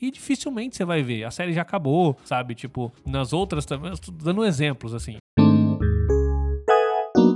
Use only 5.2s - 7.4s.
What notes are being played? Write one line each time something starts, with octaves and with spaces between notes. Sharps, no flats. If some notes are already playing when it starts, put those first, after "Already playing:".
G#2 D#3 A3 C4 D4
D#2 G#2
C#2 G#4
A4 B4 E5 F#5 G#5 D#6
F#3 A#3 B3 D4 D#4 F#4